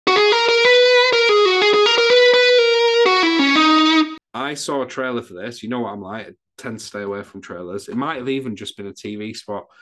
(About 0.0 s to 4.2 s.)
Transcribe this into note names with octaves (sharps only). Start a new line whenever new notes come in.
F#4
G#4
A#4
A#4
B4
A#4
G#4
F#4
G#4
G#4
A#4
A#4
B4
B4
A#4
F#4
E4
C#4
D#4